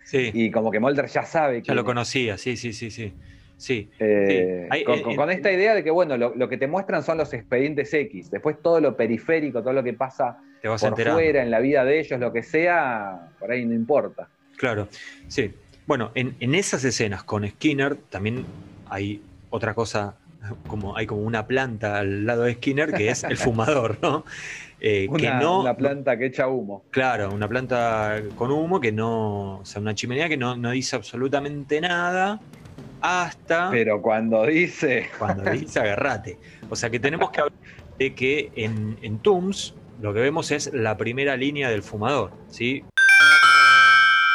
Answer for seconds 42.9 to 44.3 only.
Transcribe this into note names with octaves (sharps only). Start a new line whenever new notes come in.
G6
D7
F6
C#7
E6